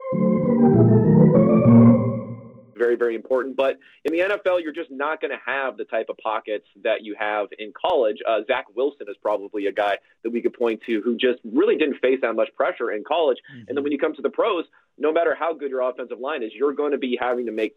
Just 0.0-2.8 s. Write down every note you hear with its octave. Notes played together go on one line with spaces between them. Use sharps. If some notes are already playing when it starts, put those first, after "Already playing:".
Already playing: C5
D3 F#3 A3
D3 G3 A#3 B4
G4
A#2 F3 G#3 E4
A4
D#3 F#3 A3 A#4
B4
C3 F3 A3 C#5
D5
A#2 G3 A#3 C#5
C5